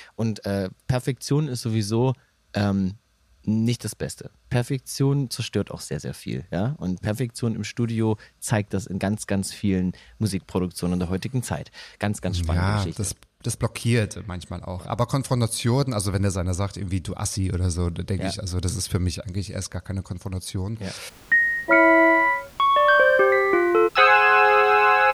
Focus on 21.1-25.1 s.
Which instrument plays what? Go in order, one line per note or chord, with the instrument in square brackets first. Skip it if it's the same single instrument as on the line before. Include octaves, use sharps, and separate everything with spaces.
[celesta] A#6
[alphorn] E4 [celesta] C#5 F6 C#7 [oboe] B5
[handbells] C#6
D5
G6
C5
G4
B6
F4
A4
[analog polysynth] G#4 C5 F#5 G#5 D#6 E6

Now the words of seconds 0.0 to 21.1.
Und äh, Perfektion ist sowieso ähm, nicht das Beste. Perfektion zerstört auch sehr, sehr viel, ja. Und Perfektion im Studio zeigt das in ganz, ganz vielen Musikproduktionen der heutigen Zeit. Ganz, ganz spannende Ja, Geschichte. das, das blockiert manchmal auch. Aber Konfrontationen, also wenn der seiner sagt, irgendwie du Assi oder so, da denke Ja. ich, also das ist für mich eigentlich erst gar keine Konfrontation. Ja.